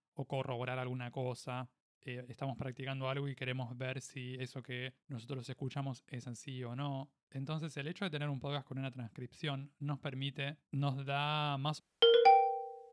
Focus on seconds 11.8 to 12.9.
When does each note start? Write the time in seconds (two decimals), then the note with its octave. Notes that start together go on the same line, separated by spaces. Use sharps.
12.02 A#4
12.14 B4
12.25 G5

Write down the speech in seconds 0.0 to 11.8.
o corroborar alguna cosa. Eh, estamos practicando algo y queremos ver si eso que nosotros escuchamos es así o no. Entonces el hecho de tener un podcast con una transcripción nos permite, nos da más